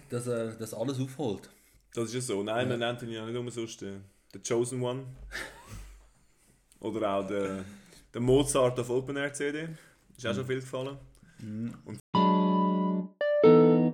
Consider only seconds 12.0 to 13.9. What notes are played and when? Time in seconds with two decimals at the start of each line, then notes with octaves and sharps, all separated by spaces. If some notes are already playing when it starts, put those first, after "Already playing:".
12.15 F#3 G#3 D4 B5
13.21 D5
13.44 E3 B3 D#4 A4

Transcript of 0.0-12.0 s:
dass er das alles aufholt. Das ist ja so. Nein, man nennt ihn ja nicht nur sonst den, den Chosen One. Oder auch der, der Mozart auf Open Air CD. Ist auch schon viel gefallen. Und